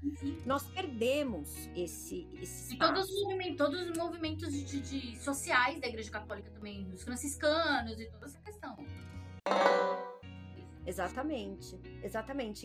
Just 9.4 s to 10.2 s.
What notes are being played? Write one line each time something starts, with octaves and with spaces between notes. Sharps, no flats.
F#3 G3 C4 G4 B4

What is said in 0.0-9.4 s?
Uhum. Nós perdemos esse, esse e todos os movimentos, todos os movimentos de, de, sociais da Igreja Católica também, os franciscanos e toda essa questão.